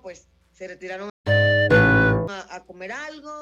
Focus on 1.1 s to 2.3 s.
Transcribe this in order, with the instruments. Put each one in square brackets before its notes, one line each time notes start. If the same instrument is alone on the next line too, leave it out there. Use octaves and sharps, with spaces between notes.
[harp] G#2 [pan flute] D5
[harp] A1 [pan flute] B4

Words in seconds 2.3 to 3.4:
a, comer algo,